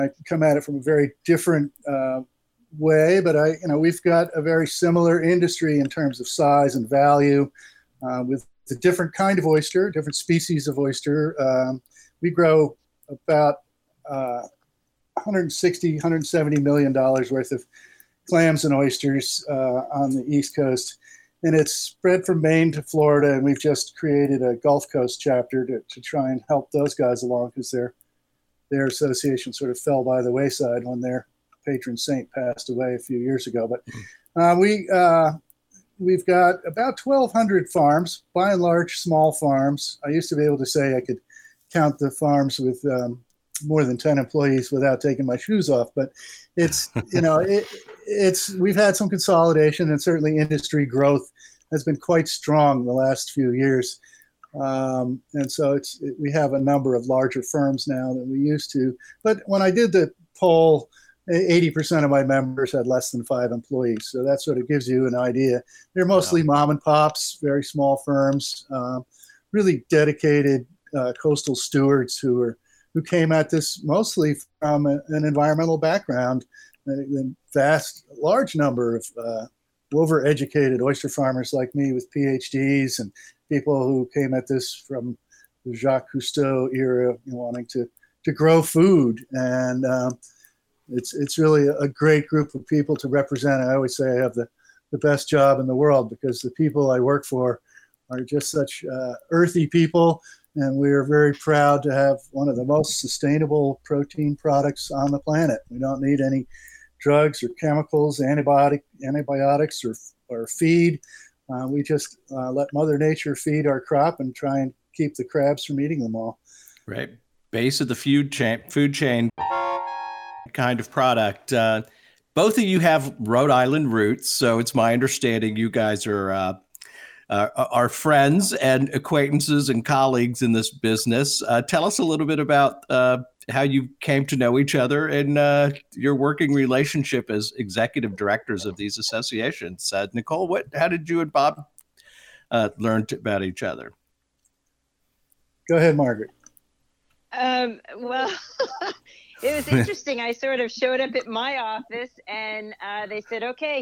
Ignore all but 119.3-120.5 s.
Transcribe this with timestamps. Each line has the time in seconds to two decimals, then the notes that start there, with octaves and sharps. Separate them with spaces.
119.38 G5 A5 A#5
119.51 F4 C#5 F5
119.87 G#5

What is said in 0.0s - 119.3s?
I come at it from a very different uh, way, but I, you know, we've got a very similar industry in terms of size and value, uh, with a different kind of oyster, different species of oyster. Um, we grow about uh, 160, 170 million dollars worth of clams and oysters uh, on the East Coast, and it's spread from Maine to Florida. And we've just created a Gulf Coast chapter to, to try and help those guys along because their their association sort of fell by the wayside when they're patron saint passed away a few years ago. But uh, we uh, we've got about 1,200 farms, by and large small farms. I used to be able to say I could count the farms with um, more than 10 employees without taking my shoes off, but it's you know it, it's we've had some consolidation and certainly industry growth has been quite strong the last few years. Um, and so it's it, we have a number of larger firms now than we used to. But when I did the poll 80% of my members had less than five employees. So that sort of gives you an idea. They're mostly yeah. mom and pops, very small firms, uh, really dedicated uh, coastal stewards who are who came at this mostly from a, an environmental background. A vast, large number of uh, over-educated oyster farmers like me with PhDs and people who came at this from the Jacques Cousteau era, you know, wanting to to grow food and um, it's it's really a great group of people to represent. I always say I have the, the best job in the world because the people I work for are just such uh, earthy people, and we are very proud to have one of the most sustainable protein products on the planet. We don't need any drugs or chemicals, antibiotic antibiotics or or feed. Uh, we just uh, let Mother Nature feed our crop and try and keep the crabs from eating them all. Right base of the food chain, food chain